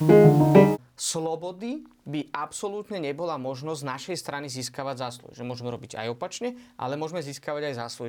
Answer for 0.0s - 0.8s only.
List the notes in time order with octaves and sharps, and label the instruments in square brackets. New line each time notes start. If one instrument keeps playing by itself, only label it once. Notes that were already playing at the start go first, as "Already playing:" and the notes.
Already playing: [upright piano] D#3
[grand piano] G#3 [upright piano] F4
[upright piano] D3
D#4
[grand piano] G3 [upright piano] G#4